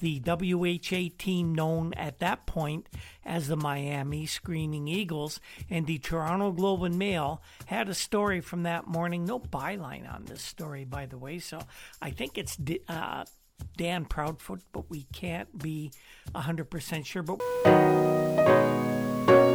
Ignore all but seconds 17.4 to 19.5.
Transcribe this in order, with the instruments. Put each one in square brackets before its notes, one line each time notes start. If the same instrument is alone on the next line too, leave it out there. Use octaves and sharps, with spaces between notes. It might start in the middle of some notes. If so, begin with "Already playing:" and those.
Already playing: [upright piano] B4
[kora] D#3 F#3 B3 [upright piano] D#5
[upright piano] D#5
[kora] B2 G#3 B3 D#4 [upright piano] C#5
[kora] B2 A#3 C#4 F#4 [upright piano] C#5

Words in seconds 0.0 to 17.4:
the WHA team known at that point as the Miami Screaming Eagles. And the Toronto Globe and Mail had a story from that morning. No byline on this story, by the way. So I think it's uh, Dan Proudfoot, but we can't be 100% sure. But